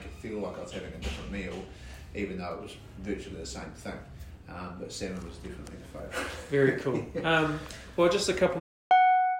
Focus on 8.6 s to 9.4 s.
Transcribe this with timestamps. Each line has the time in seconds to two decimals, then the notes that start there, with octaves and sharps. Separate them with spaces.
8.91 F#5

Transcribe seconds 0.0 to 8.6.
it feel like I was having a different meal, even though it was virtually the same thing. Um, but salmon was definitely the favourite. Very cool. Um, well, just a couple